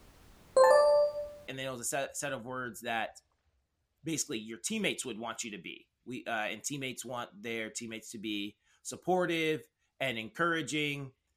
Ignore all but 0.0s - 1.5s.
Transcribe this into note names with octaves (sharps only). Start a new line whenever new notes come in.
C5
A5
D5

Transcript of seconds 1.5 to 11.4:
And then it was a set, set of words that basically your teammates would want you to be. We uh, and teammates want their teammates to be supportive and encouraging